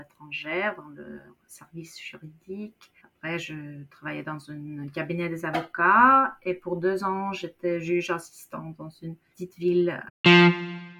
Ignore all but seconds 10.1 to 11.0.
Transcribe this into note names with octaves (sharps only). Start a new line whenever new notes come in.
F3